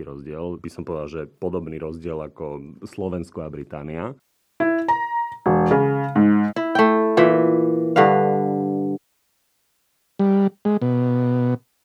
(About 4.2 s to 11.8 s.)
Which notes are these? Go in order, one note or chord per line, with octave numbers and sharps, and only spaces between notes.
E4
A#5
E1
C#3
G#2
E4
A3 G5
A#2 E3 E5
G2 D3 B4 F5
G3
G#3
B2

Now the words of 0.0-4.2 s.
rozdiel. By som povedal, že podobný rozdiel ako Slovensko a Británia.